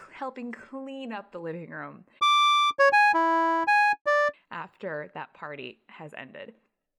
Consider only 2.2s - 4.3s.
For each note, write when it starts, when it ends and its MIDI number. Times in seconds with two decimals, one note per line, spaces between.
2.22 2.70 86
2.79 2.89 73
2.93 3.12 80
3.14 3.63 64
3.67 3.92 80
4.06 4.28 74